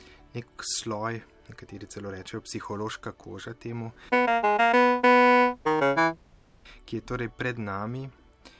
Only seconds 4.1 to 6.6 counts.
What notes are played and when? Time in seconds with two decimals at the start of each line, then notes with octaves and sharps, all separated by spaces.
4.12 B3
4.27 A#3
4.43 G#3
4.59 A#3
4.73 B3
5.04 B3
5.66 D#3
5.81 C#3
5.97 E3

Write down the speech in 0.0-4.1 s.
nek sloj, nekateri celo rečejo psihološka koža temu,